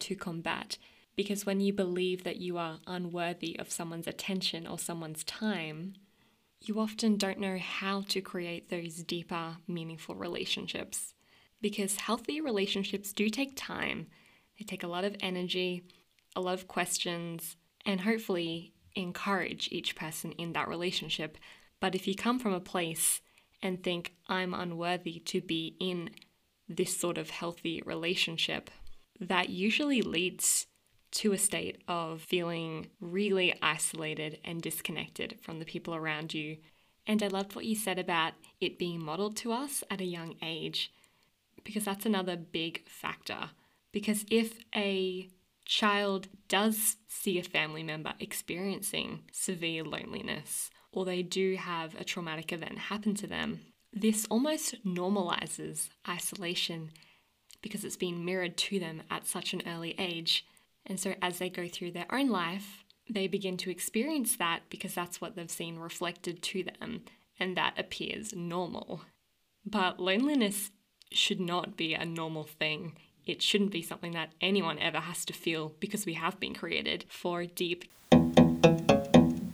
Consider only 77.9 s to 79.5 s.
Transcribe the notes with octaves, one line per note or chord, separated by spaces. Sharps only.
E2
E2
E3
C#3
E2